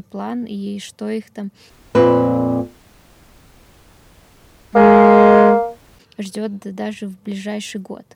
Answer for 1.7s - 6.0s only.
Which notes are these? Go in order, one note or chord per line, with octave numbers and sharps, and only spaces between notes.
F2 A#2 C4 B4
G#3 A#3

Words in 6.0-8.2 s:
ждет даже в ближайший год.